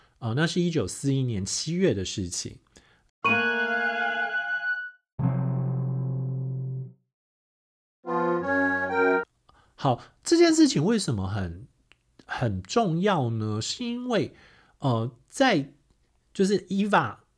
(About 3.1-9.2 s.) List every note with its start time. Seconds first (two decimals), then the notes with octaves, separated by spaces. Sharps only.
3.24 A3 A#3 A#4 F5 G#5 C#6 F#6 D#7
5.19 C3 F3 F#3 C4
8.06 F3 B3 F4
8.42 F#2 C#4 C#5
8.90 F#2 A#4 G5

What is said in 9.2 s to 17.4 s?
好，这件事情为什么很很重要呢？是因为呃，在 就是 Eva